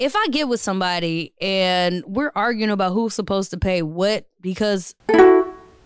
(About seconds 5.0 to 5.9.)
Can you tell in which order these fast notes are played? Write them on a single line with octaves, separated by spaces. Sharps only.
A4 E4 F#4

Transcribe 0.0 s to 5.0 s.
if I get with somebody and we're arguing about who's supposed to pay what because